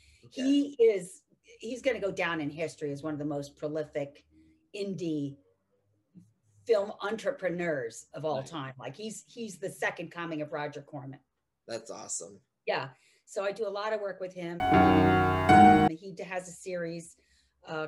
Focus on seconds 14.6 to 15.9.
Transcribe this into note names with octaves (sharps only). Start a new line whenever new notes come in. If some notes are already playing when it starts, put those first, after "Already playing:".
Already playing: F#2 F#5
F#2 D#3
G#2 D#3 F#5